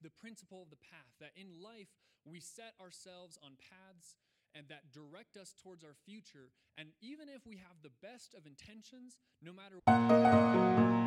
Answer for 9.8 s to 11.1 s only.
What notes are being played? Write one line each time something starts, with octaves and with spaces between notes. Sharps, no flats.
A#2 F#5
A#3 D#5
F#5
A#2 D#5
F#3
A#2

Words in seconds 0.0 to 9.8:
the principle of the path, that in life we set ourselves on paths and that direct us towards our future. And even if we have the best of intentions, no matter